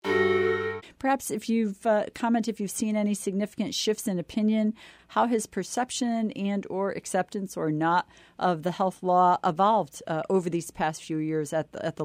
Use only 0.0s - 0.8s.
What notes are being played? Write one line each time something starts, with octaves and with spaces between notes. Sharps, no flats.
G2 F#4 A4 A#6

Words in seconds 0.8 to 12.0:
perhaps if you've uh, comment if you've seen any significant shifts in opinion, how has perception and or acceptance or not of the health law evolved uh, over these past few years at the, at the